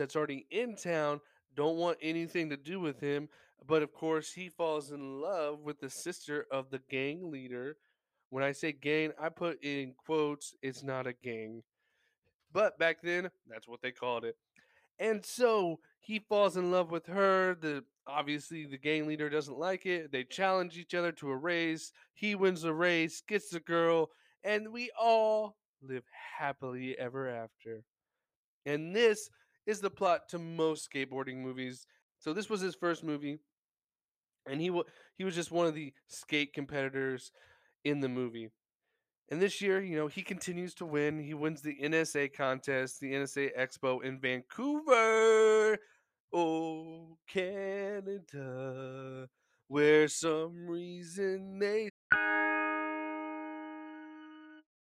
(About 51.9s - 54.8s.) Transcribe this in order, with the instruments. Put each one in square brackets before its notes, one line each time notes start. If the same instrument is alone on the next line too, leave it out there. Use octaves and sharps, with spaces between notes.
[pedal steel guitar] D#4 G#4 F#6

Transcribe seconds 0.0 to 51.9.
that's already in town don't want anything to do with him. But of course, he falls in love with the sister of the gang leader. When I say gang, I put in quotes, it's not a gang. But back then, that's what they called it. And so he falls in love with her. The obviously the gang leader doesn't like it. They challenge each other to a race. He wins the race, gets the girl, and we all live happily ever after. And this is the plot to most skateboarding movies. So this was his first movie, and he w- he was just one of the skate competitors in the movie. And this year, you know, he continues to win. He wins the NSA contest, the NSA Expo in Vancouver. Oh, Canada, where some reason they